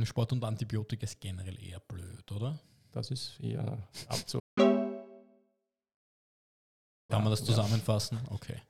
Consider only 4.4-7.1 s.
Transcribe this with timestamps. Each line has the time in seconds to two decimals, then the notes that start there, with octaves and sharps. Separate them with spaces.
4.57 G#3 B3 G4 C#5 E5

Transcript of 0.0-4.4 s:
Sport und Antibiotika ist generell eher blöd, oder? Das ist eher abzuhalten.